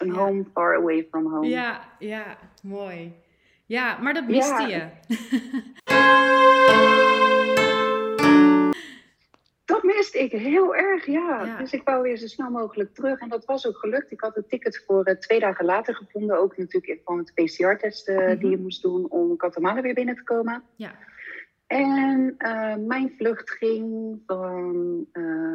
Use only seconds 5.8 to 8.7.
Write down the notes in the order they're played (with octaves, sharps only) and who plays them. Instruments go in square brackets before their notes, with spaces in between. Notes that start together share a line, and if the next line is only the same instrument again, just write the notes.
[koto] C#4 [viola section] C5
[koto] A3 F#5
A4
F#3 D4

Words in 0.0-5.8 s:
Een Ja. home far away from home. ja, ja mooi. Ja, maar dat miste je.